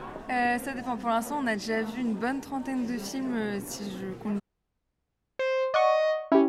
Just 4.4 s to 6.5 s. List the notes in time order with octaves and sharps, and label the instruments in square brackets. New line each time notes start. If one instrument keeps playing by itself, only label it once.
[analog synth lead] C5
[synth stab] D5 F#5 C#6 [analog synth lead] D#5
[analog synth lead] C#4 [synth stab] E4 G4